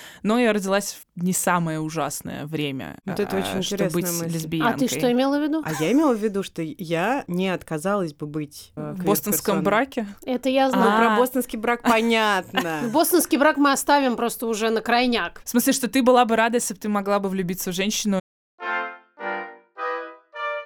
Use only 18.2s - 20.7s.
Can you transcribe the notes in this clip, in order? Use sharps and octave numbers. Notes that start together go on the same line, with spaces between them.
A3 C4 F4 A4 C5
G3 B3 D4 F4 A#4
E4 G4 B4 D#5
A#4 D5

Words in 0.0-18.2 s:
но я родилась в не самое ужасное время, Вот это а, очень чтобы быть мысль. лесбиянкой. А ты что имела в виду? А я имела в виду, что я не отказалась бы быть э, В бостонском браке? Это я Ну, знаю. про А. бостонский брак понятно. Бостонский брак мы оставим просто уже на крайняк. В смысле, что ты была бы рада, если бы ты могла бы влюбиться в женщину